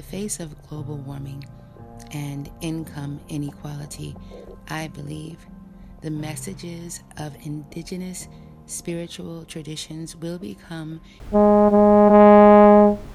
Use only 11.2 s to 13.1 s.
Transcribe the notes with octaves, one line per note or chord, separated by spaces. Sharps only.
G#3
G#3
G#3